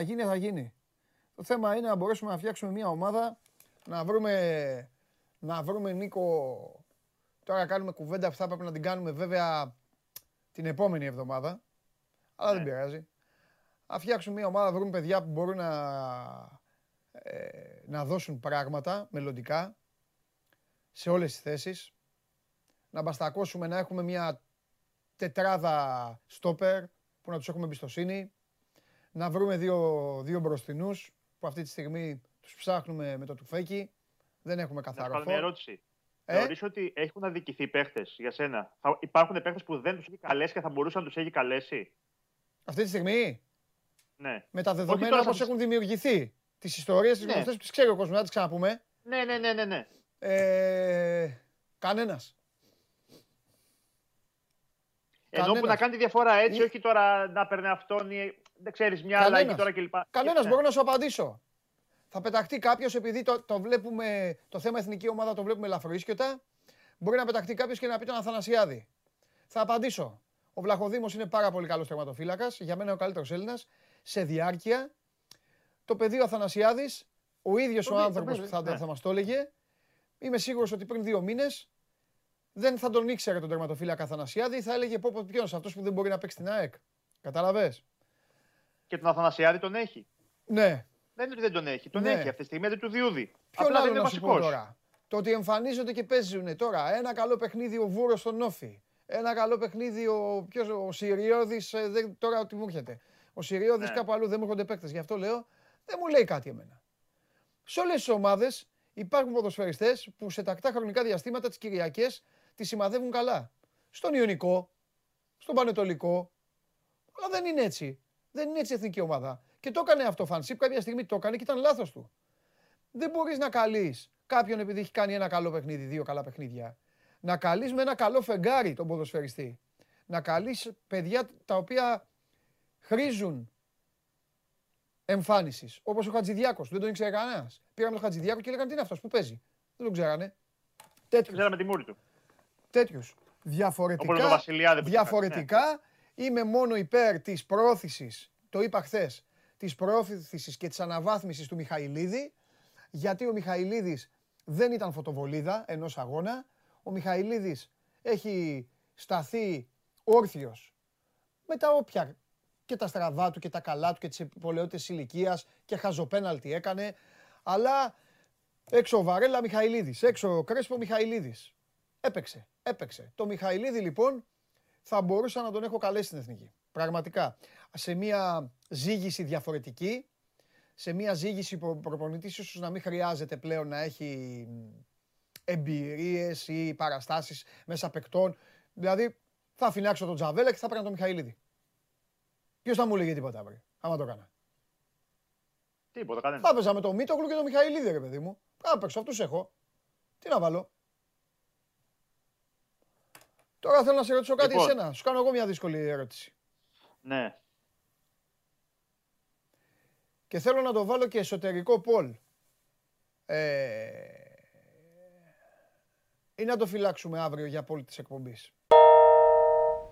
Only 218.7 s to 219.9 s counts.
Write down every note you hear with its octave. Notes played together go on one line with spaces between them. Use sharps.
A#4 D#5 E5 G5 A#5